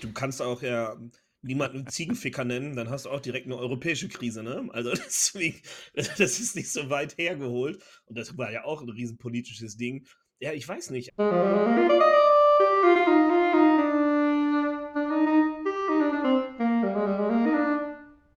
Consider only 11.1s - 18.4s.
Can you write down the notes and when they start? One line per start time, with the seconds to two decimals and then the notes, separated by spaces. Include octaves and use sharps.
11.19 G#3
11.31 F3
11.42 G3
11.54 G#3
11.66 A#3
11.78 F4
11.89 D5
12.01 D#5
12.13 D5
12.60 G4
12.84 F4
12.96 F4
13.08 D#4
13.31 F4
13.54 D#4
13.78 D4
14.96 D4
15.11 D#4
15.26 D#4
15.66 G4
15.89 D#4
16.01 D4
16.13 D4
16.24 C4
16.60 A#3
16.83 G3
16.95 G#3
17.06 G3
17.19 G#3
17.30 A#3
17.46 D#4
17.54 D4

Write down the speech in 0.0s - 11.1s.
Du kannst auch ja niemanden Ziegenficker nennen, dann hast du auch direkt eine europäische Krise, ne? Also deswegen, das ist nicht so weit hergeholt. Und das war ja auch ein riesenpolitisches Ding. Ja, ich weiß nicht.